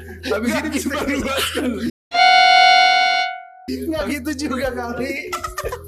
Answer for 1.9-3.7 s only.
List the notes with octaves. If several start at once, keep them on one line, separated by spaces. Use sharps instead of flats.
F5 F#5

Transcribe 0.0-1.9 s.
habis ini bisa meluaskan.